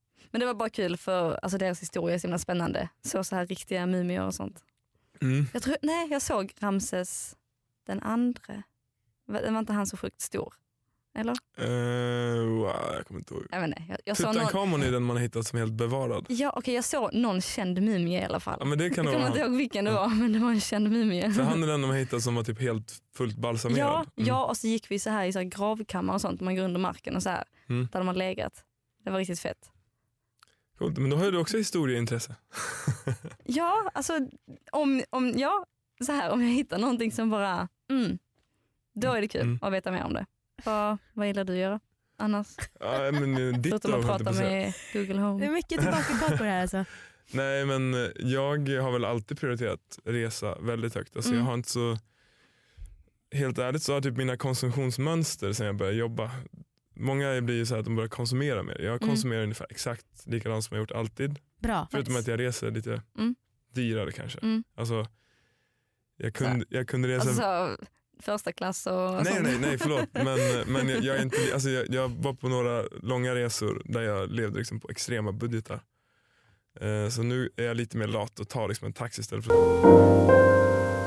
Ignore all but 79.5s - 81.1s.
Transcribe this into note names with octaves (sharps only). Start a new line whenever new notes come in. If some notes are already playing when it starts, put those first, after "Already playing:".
Already playing: F1 A#4
G2 F3 C4 D#4 A#4
C5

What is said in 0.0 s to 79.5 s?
Men det var bara kul för alltså deras historia är så himla spännande. Så så här riktiga mumier och sånt. Mm. Jag tror, nej jag såg Ramses den andra. Var var inte han så sjukt stor? Eller? Eh, wow, jag kommer inte ihåg. Jag vet inte. Jag, jag såg någon, Tutankhamon är den man har hittat som helt bevarad. ja, okej, jag såg någon känd mumie i alla fall. Ja, men det kan jag kommer inte ihåg vilken det var men det var en känd mumie. För han är den de har hittat som var typ helt fullt balsamerad. Ja, Mm. ja, och så gick vi så här i så här gravkammare och sånt, man går under marken och så här, Mm. där de har legat. Det var riktigt fett. Coolt. Men då har du också historieintresse. Ja, alltså om, om, ja, så här, om jag hittar någonting som bara, mm, då är det kul Mm. att veta mer om det. Vad, vad gillar du att göra annars? Ja, men ditt Förutom att prata med Google Det är Home. mycket tillbaka på det här alltså. Nej men eh, jag har väl alltid prioriterat resa väldigt högt. Alltså Mm. jag har inte så, helt ärligt så har typ mina konsumtionsmönster sen jag började jobba, många blir ju så här att de börjar konsumera mer. Jag Mm. konsumerar ungefär exakt likadant som jag gjort alltid. Bra. Förutom att jag reser lite Mm. dyrare kanske. Mm. Alltså, jag, kunde, jag kunde resa Alltså så, första klass och Nej, sånt. nej, nej förlåt. Men, men jag, jag, är inte, alltså jag, jag var på några långa resor där jag levde liksom på extrema budgetar. Eh, så nu är jag lite mer lat och tar liksom en taxi istället för